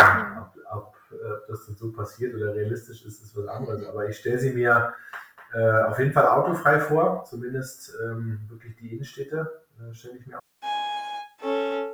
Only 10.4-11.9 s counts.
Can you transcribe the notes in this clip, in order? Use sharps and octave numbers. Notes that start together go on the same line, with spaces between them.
G#5
C#4 A4